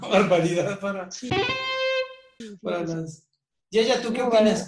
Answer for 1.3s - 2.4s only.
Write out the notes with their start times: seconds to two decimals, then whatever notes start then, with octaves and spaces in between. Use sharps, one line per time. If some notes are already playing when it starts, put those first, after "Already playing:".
1.32 F#4
1.38 G4
1.44 B4
1.49 C5